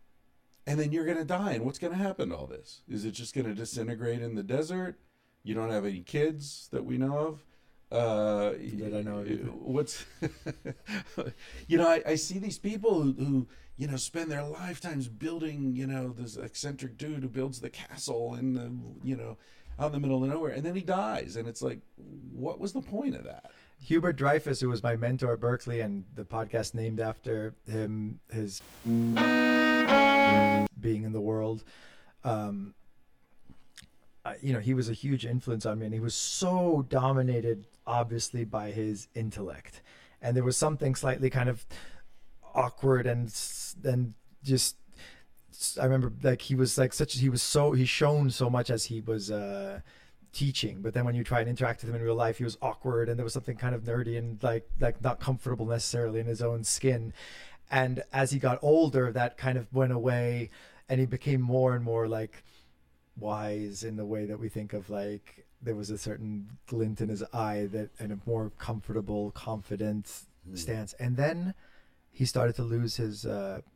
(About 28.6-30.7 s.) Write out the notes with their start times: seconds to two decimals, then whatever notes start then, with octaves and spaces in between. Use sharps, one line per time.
28.85 A#2
29.16 B3 D#4
29.88 A3 C#4
30.28 G#2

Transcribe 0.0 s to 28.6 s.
and then you're going to die. And what's going to happen to all this? Is it just going to disintegrate in the desert you don't have any kids that we know of uh That I know what's you know I, I see these people who, who you know spend their lifetimes building you know this eccentric dude who builds the castle in the you know out in the middle of nowhere and then he dies and it's like what was the point of that Hubert Dreyfus, who was my mentor at Berkeley, and the podcast named after him, his